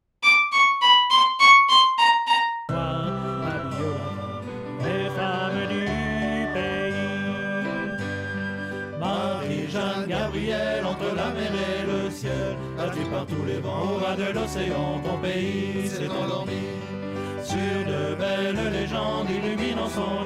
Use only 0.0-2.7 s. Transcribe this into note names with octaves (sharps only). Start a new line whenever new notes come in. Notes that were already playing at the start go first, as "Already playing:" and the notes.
D6
C#6
B5
C6
C#6
C6
A#5
A#5